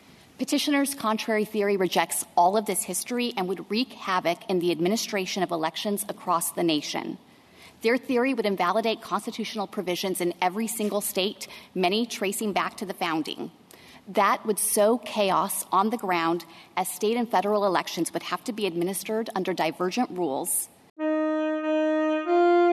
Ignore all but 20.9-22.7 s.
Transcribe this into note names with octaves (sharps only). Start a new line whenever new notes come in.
D#4
D#4
F4